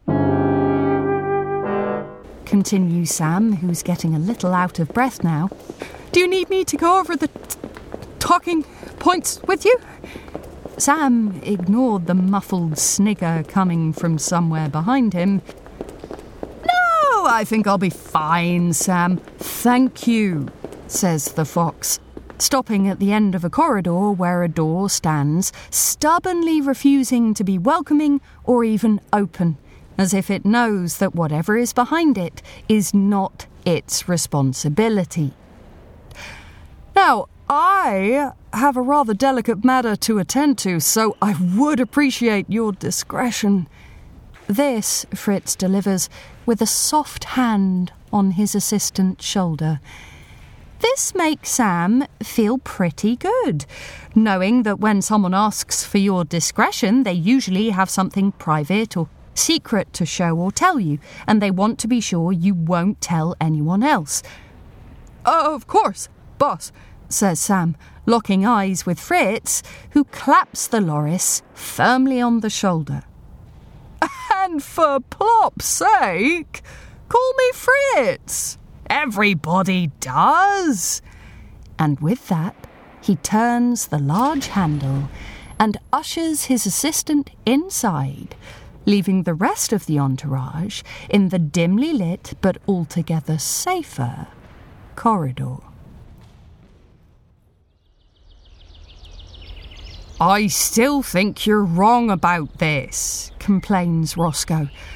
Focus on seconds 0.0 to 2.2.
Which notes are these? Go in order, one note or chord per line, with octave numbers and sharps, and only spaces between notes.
G1 G#2 C#4
G4
B2 D3 G#3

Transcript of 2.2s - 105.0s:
continues Sam, who's getting a little out of breath now. Do you need me to go over the t- talking points with you? Sam ignored the muffled snigger coming from somewhere behind him No, I think I'll be fine, Sam. Thank you, says the fox, stopping at the end of a corridor where a door stands, stubbornly refusing to be welcoming or even open, as if it knows that whatever is behind it is not its responsibility. Now, I have a rather delicate matter to attend to, so I would appreciate your discretion. This, Fritz delivers with a soft hand on his assistant's shoulder. This makes Sam feel pretty good, knowing that when someone asks for your discretion, they usually have something private or secret to show or tell you, and they want to be sure you won't tell anyone else. Oh, of course, boss, says Sam, locking eyes with Fritz, who claps the Loris firmly on the shoulder. And for plop's sake, call me Fritz. Everybody does. And with that, he turns the large handle and ushers his assistant inside, leaving the rest of the entourage in the dimly lit but altogether safer corridor. I still think you're wrong about this, complains Roscoe.